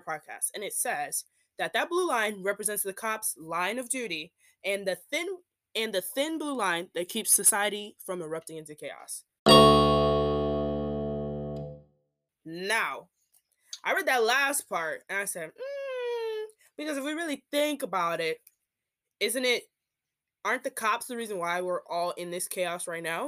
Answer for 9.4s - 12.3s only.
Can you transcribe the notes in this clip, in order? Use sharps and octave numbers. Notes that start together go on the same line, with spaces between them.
D2 A#5 C#6